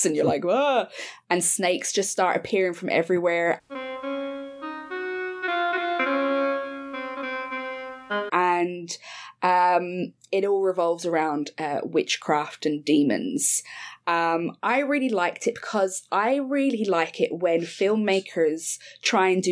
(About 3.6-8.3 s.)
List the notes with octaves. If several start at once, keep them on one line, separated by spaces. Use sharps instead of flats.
C#4
C4
C#4
D#4
F#4
F#4
F4
F#4
F4
C4
C#4
C4
C#4
C4
C4
G#3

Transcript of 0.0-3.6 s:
and you're like, whoa. And snakes just start appearing from everywhere.